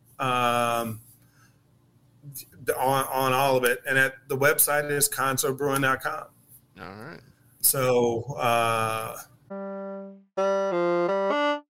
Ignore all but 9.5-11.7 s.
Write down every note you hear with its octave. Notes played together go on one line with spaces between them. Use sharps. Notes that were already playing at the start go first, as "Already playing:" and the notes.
Already playing: G3
G3
F3
G3
D4